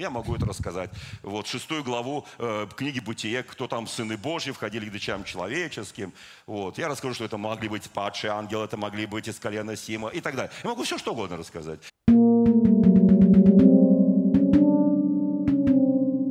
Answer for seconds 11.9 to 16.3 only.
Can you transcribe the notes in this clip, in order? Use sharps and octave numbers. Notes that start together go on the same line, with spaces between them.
A#3
A3
G3
F#3
G3
G3
F#3
G3
G#3
C4
C#4
D4
C#4
C4